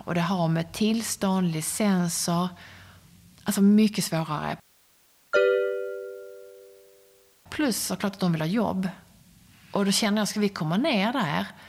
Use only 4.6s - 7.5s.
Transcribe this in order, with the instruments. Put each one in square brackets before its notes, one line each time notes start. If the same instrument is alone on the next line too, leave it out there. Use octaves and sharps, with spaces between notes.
[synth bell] G4 B4 D5 F6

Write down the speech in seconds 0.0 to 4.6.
Och det har med tillstånd, licenser, alltså mycket svårare.